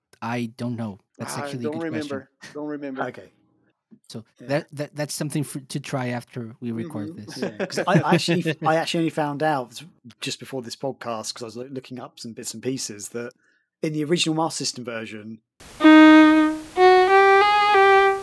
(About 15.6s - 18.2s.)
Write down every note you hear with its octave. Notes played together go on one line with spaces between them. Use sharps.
D#4
F#4
G4
G#4
G4